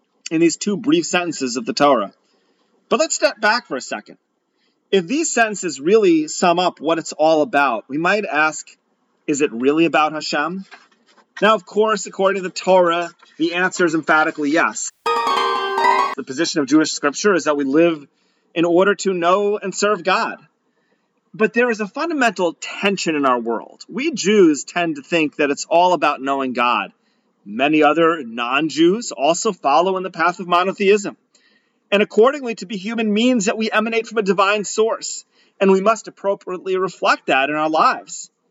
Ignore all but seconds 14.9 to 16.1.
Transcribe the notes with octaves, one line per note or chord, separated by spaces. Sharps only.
A#4 D#6
D6
G4 C#6
C6 D6
G4
A#5
D#5 B5
C6
C#6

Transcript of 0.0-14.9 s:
in these two brief sentences of the Torah. But let's step back for a second. If these sentences really sum up what it's all about, we might ask, is it really about Hashem? Now, of course, according to the Torah, the answer is emphatically yes.